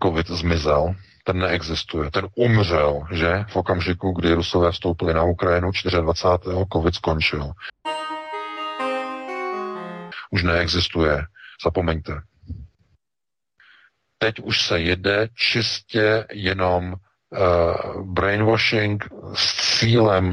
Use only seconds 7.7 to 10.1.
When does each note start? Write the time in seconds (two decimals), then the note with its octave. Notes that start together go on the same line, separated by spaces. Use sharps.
7.86 D#4
8.09 D#4
8.32 G#4
8.56 D#4
8.80 C4
9.04 C4
9.28 F#4
9.51 G#3
9.75 F3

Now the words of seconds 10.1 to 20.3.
Už neexistuje. Zapomeňte. Teď už se jede čistě jenom uh, brainwashing s cílem